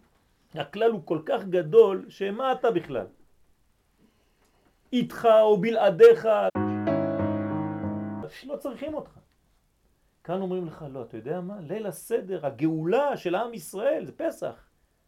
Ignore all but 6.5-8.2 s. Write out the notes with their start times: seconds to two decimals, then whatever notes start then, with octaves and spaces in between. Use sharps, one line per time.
6.55 G#2 D#4 F#4
6.87 D#3 C#4 E4
7.19 G#2 D#4
7.51 D#3
7.83 G#2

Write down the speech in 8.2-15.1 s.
לא צריכים אותך. כאן אומרים לך, לא, אתה יודע מה? ליל הסדר, הגאולה של עם ישראל, זה פסח,